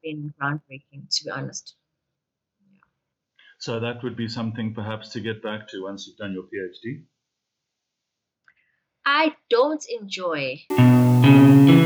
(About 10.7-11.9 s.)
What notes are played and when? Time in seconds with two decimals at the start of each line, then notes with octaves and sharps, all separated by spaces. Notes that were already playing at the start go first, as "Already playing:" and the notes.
Already playing: D4 F#4
10.78 B2
11.24 C#3
11.68 E3